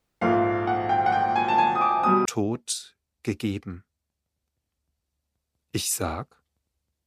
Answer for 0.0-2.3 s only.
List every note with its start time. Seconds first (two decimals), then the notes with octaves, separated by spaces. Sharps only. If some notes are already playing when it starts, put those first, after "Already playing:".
0.21 A#1 G#2 F3 A3 F5
0.67 F#5
0.89 G5
1.06 F#5
1.12 G5
1.36 G#5
1.48 A5
1.58 G#5
1.75 D#6
1.81 D6
2.03 B2 G3 D#6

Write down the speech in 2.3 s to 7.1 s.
Tod gegeben. Ich sag,